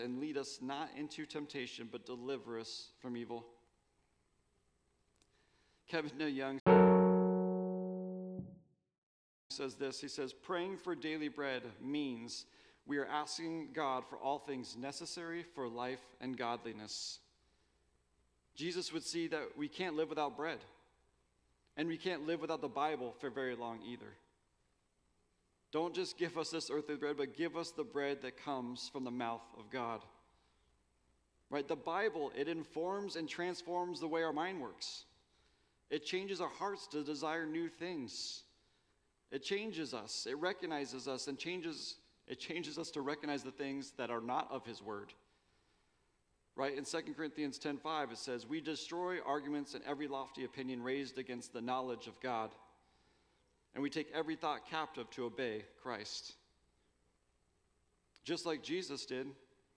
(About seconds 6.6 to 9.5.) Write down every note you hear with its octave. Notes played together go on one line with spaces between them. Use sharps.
F#3 A4 A#4